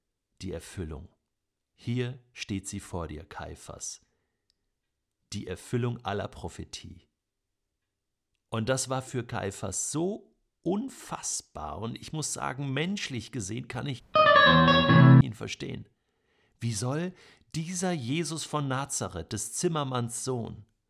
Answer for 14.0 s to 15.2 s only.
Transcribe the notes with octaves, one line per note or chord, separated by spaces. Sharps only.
D#5
D5
C#5
E2 C5
C#5
C3 E3 A3 C#5